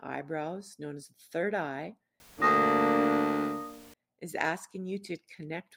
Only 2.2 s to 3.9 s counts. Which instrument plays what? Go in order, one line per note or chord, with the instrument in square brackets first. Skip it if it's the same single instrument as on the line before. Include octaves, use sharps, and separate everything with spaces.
[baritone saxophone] D2 [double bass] A#3 D4 [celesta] D#6 A#6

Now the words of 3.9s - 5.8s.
is asking you to connect